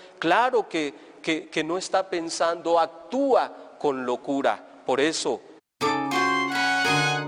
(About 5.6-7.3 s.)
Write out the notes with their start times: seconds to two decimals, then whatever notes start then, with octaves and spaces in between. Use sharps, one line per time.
5.81 C#3 D#4 A4 D6
6.11 F4 F#4 C5 C6
6.52 C#4 F#5 G#5 B5
6.84 D3 D#4 F#4 A#4 D#5 G#5 C6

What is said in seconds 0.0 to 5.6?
Claro que, que, no está pensando, actúa con locura. Por eso